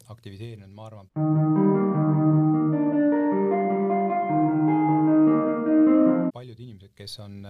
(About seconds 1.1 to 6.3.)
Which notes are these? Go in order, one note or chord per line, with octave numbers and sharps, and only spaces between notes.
D#3
D#3
G3
A#3
D#3
D#3
D#3
A#3
D4
D4
A#4
G3
F4
G3
F4
F4
D#3
D#3
G#4
D#3
D#4
A#3
A#3
D#4
C4
F3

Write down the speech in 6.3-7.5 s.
paljud inimesed, kes on